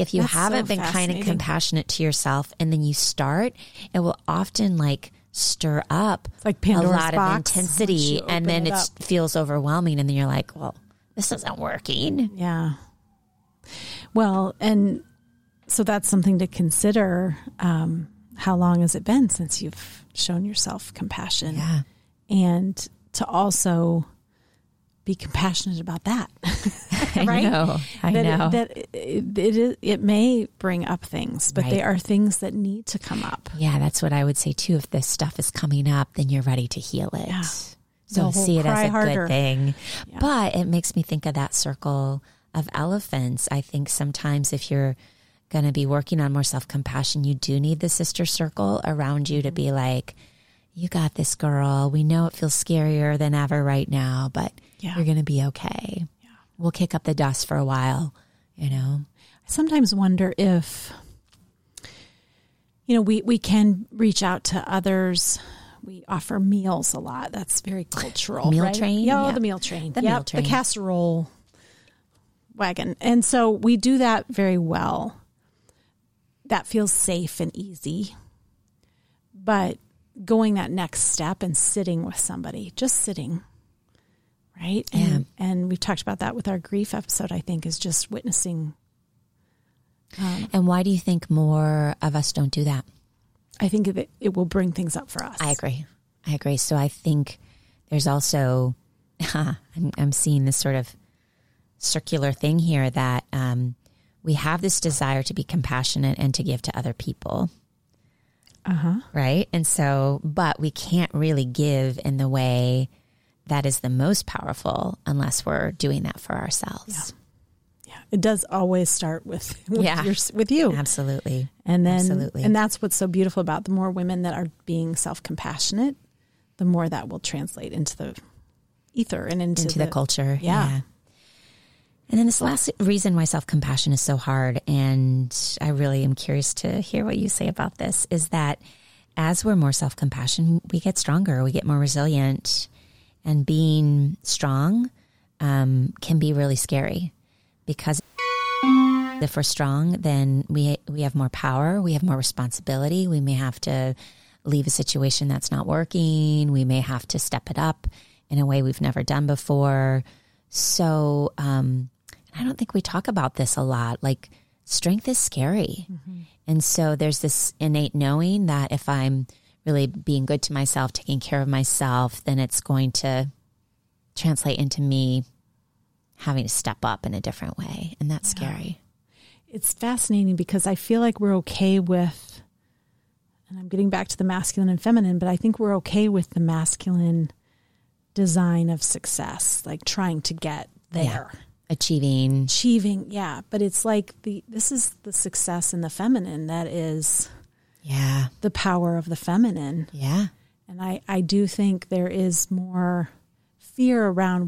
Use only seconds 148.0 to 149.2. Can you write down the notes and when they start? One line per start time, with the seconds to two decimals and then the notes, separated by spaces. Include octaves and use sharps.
148.18 B4 C#6
148.63 C4